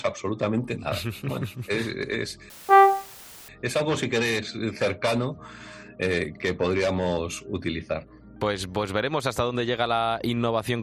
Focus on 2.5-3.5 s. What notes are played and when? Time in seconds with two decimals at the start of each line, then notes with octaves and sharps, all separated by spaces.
2.69 G4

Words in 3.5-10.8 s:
es, algo, si queréis, cercano que podríamos utilizar. Pues, pues veremos hasta dónde llega la innovación